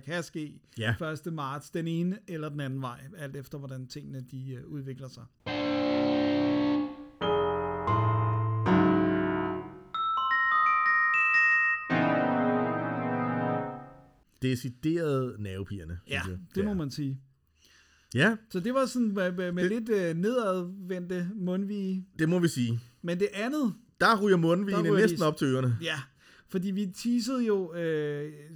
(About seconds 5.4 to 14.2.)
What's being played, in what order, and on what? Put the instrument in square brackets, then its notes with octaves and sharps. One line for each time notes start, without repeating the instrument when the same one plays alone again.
[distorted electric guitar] D4 C5
[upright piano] F1 G#4 G7
[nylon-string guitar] A2 [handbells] C6
[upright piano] C#2 G#2 [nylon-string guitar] F#3 D#4 E4
[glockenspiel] E6
C6
A#6
D#6
D7
A#6
E7
A#6
A#6
[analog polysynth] A#2 C#3 E3 B3 C4 D#4